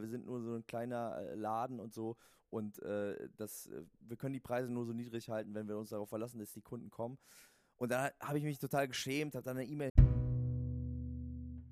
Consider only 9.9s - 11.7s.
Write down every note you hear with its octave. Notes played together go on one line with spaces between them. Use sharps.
D#2 B2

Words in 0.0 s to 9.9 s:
wir sind nur so ein kleiner äh, Laden und so. Und äh, das, äh, wir können die Preise nur so niedrig halten, wenn wir uns darauf verlassen, dass die Kunden kommen. Und dann habe ich mich total geschämt, habe dann eine E-Mail